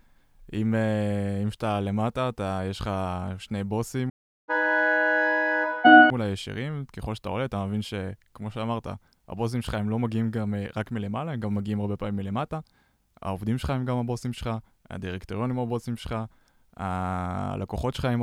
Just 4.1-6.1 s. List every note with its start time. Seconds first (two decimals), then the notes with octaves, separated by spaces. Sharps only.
4.49 D#4 B4 G#5
5.85 B3 D#4 D#5 F#5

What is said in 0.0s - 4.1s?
אם, אה, אם שאתה למטה, אתה, יש לך שני בוסים